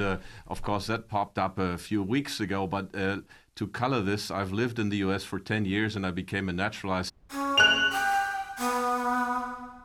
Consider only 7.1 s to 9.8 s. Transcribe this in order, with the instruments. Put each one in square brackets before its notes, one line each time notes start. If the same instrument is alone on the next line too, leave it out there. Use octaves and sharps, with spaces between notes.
[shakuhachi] C#4
[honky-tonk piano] F#6 F7
[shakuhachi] G5
B3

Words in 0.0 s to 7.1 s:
uh, of course that popped up a few weeks ago. But uh, to color this, I've lived in the U.S. for ten years, and I became a naturalized